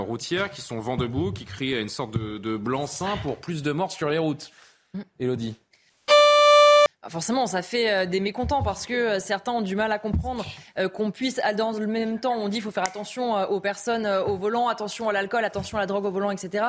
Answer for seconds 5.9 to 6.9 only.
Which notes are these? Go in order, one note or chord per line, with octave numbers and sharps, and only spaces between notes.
D5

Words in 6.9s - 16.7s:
Forcément, ça fait euh, des mécontents parce que euh, certains ont du mal à comprendre euh, qu'on puisse, dans le même temps, on dit qu'il faut faire attention aux personnes au volant, attention à l'alcool, attention à la drogue au volant, etc.